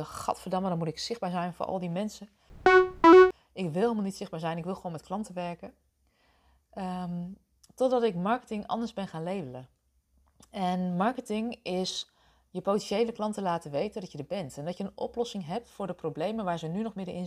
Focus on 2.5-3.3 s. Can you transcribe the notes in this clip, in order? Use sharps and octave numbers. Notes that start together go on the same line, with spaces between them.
F#4
E4
F#4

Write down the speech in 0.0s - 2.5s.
dacht, gadverdamme, dan moet ik zichtbaar zijn voor al die mensen.